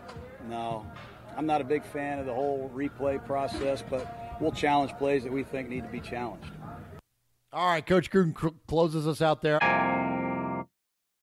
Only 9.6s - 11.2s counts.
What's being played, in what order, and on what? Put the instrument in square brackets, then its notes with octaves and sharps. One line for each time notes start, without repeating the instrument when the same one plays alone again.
[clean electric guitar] C2 F2 C3 A#3 G#5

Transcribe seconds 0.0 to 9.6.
no, I'm not a big fan of the whole replay process. But we'll challenge plays that we think need to be challenged. All right, Coach Gruden closes us out there.